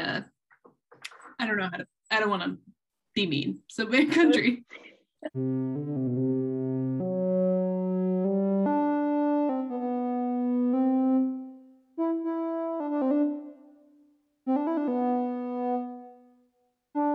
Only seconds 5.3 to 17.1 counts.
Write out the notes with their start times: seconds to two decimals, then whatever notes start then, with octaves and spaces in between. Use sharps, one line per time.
5.34 C3
5.76 D3
5.86 D3
5.96 C3
6.07 B2
6.17 C3
7.00 F#3
8.24 G3
8.66 D4
9.49 C4
9.70 B3
9.80 B3
10.73 C4
11.97 E4
12.24 E4
12.80 D4
12.91 D4
13.02 C4
13.11 D4
14.46 C4
14.56 D4
14.67 E4
14.77 D4
14.88 B3
16.95 D4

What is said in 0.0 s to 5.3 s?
uh I don't know how to I don't want to be mean. So very country.